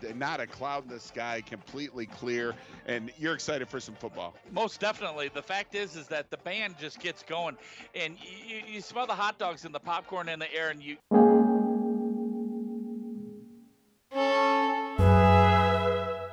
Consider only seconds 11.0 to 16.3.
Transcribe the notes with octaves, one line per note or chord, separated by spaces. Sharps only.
G#3 A#3 C#4 G#4 G5
C#4 A4
F#2 G#4 B4 E5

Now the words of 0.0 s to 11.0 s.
Not a cloud in the sky, completely clear, and you're excited for some football. Most definitely. The fact is, is that the band just gets going, and you, you smell the hot dogs and the popcorn in the air, and you